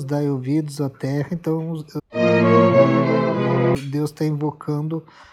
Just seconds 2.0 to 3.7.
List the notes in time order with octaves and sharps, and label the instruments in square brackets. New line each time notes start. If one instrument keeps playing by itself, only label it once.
[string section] A2 F3 A#3 D#5
C#5
C3 E3 A3 C#5
C5
C3 F3 G#3 B4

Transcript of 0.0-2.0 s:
dai ouvidos à terra. Então